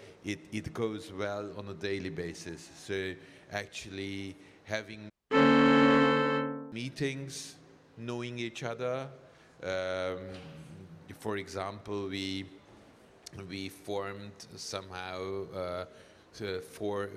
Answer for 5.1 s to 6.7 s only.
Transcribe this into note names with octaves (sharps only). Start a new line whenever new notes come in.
D3 A#3 C#4 A4 C5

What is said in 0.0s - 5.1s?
It it goes well on a daily basis. So actually having